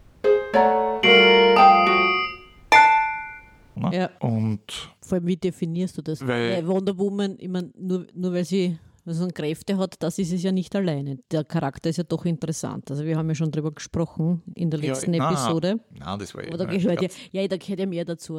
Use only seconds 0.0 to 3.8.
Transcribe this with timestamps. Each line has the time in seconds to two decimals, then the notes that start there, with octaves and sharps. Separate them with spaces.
0.24 G#4 C5
0.54 A3 C#5 D5 F#5 A#5
1.03 G3 A3 F4 F#4 A#4 C7 D7 F#7
1.56 F3 F5 G5 A5 D#6
1.87 F#4 D7
2.72 A5 F#6 C7 D7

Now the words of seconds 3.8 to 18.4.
Ne? Ja. Und Vor allem, wie definierst du das? Weil, weil Wonder Woman, ich meine, nur, nur weil sie so Kräfte hat, das ist es ja nicht alleine. Der Charakter ist ja doch interessant. Also wir haben ja schon drüber gesprochen in der letzten ja, Episode. Nein, das war Aber da gehört ja, ja, da gehört ja mehr dazu.